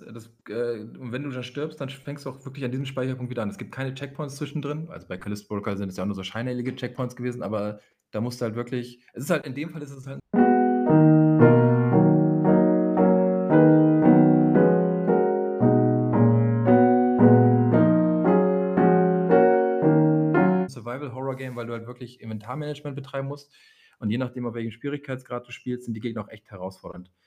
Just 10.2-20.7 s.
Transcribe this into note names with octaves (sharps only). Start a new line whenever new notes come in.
G#3 B3 F#4
D#3 A#3 D#4
B2 A#3 F4 A#4 D#5
D#3 F#3 A#3
F#3 A#3 D#4
F#3 A#3 C#4
D#3 A#3 D#4 G#4 B4
D#3 F#3 B3
F3 G#3 C#4 F#4 B4
G#3 C#4 F#4 A#4
B2 G#3 D#4 F#4
A#2 G#3 C#4
B3 F#4 C#5
A#2 G#3 B3 F#4 B4
F3 A#3 D#4 A#4
F#3 C#4 F4 G#4
F3 G#3 C#4 F#4
A#3 C#4 F#4 A#4 C#5
D#3 A#3 C#4
F#3 C#4 F4